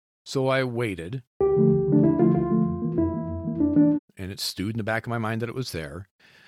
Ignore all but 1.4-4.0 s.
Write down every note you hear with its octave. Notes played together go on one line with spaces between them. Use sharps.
D2 G4
D3 F3 A3
D2
D3 F3 A3 D4
D2 E4
D3 F3 A3 F4
D2 F4
D3 F3 A3
F2
E3 A#3
F2 E4
E3 A#3
F2
E3 A#3
F2 D4
E3 A#3 D4